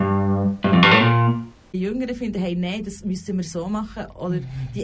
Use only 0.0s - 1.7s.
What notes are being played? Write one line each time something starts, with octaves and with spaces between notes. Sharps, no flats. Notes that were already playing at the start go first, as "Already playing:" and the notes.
Already playing: G2
G2
F2
G2
A2
A#2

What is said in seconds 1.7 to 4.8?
Jüngeren finden, hey, nein, das müssen wir so machen, oder die